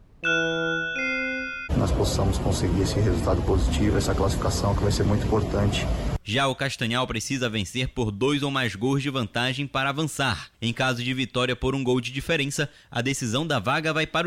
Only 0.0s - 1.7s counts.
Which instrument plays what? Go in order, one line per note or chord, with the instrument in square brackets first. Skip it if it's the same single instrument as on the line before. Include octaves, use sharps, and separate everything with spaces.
[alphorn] E3 [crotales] F6 F#6 E7
[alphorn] C4 [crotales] C7 D#7